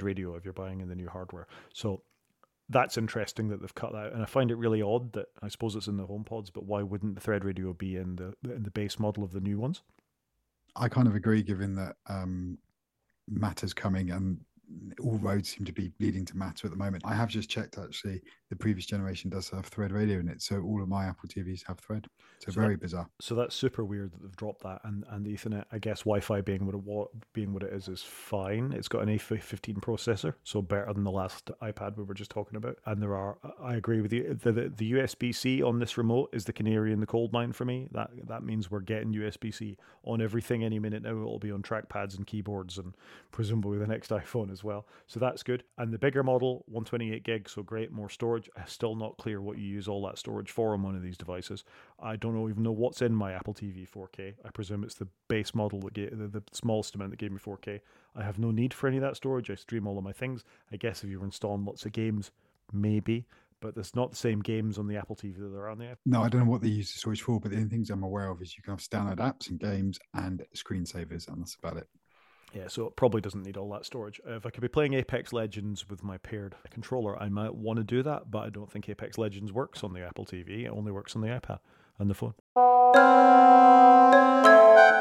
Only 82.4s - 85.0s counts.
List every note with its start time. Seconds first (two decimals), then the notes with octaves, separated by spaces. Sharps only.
82.57 B3
82.94 C4 C#5 F6
84.13 C#5
84.44 A3 C6 E6 G#6
84.76 F#5 G5